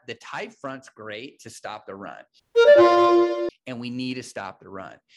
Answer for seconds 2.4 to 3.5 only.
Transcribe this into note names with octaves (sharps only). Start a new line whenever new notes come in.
A#4
D5
F4